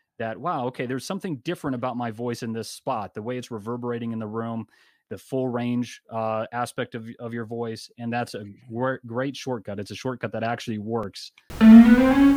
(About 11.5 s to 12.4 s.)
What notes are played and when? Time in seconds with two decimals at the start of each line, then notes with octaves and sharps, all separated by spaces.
11.61 A3
11.72 A#3
11.85 B3
11.98 C4
12.11 C#4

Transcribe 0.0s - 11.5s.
that wow okay there's something different about my voice in this spot the way it's reverberating in the room the full range uh, aspect of, of your voice and that's a gr- great shortcut it's a shortcut that actually works